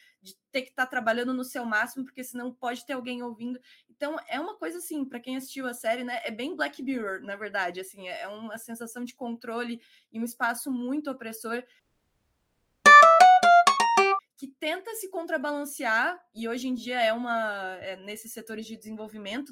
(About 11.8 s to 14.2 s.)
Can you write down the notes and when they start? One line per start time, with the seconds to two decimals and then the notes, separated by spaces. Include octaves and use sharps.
12.86 D5
13.02 E5
13.20 F#5
13.43 F5
13.67 C#6
13.80 A#5
13.97 G4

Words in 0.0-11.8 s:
de ter que estar tá trabalhando no seu máximo, porque senão pode ter alguém ouvindo. Então, é uma coisa assim, para quem assistiu a série, né? É bem Black Mirror, na verdade. Assim, é uma sensação de controle e um espaço muito opressor